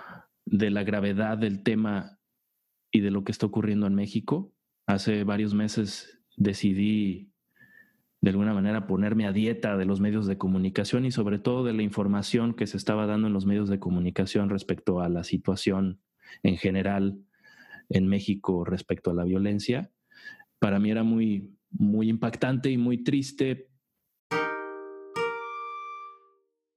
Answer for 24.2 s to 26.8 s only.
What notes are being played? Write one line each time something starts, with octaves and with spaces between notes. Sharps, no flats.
D#4 G4 A#4
A#4 D6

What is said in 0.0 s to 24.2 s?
de la gravedad del tema de lo que está ocurriendo en México. Hace varios meses decidí de alguna manera ponerme a dieta de los medios de comunicación y sobre todo de la información que se estaba dando en los medios de comunicación respecto a la situación en general en México respecto a la violencia. Para mí era muy, muy impactante y muy triste